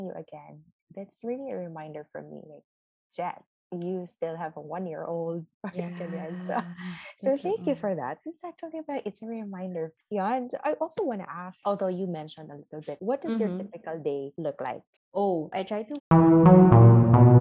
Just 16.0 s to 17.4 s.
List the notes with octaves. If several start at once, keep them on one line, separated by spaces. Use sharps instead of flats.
E3
F#3
A#2
B2